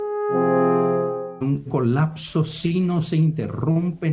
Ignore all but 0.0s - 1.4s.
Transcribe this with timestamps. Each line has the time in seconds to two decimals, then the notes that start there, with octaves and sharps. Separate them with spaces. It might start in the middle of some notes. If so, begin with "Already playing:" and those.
Already playing: G#4
0.30 C3 F3 C4